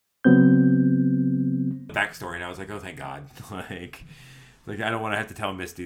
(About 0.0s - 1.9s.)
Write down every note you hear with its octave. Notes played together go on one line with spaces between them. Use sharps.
C#3 F#3 B3 C4 G6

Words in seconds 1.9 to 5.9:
backstory and I was like, "Oh, thank God!" Like, like I don't want to have to tell Misty